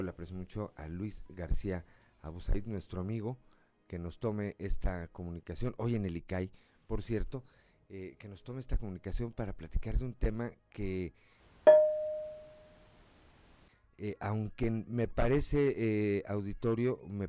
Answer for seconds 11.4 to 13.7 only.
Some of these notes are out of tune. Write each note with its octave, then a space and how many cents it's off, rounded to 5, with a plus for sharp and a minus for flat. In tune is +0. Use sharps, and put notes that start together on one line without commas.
D#5 -25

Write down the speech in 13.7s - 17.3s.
eh, aunque me parece, eh, auditorio, me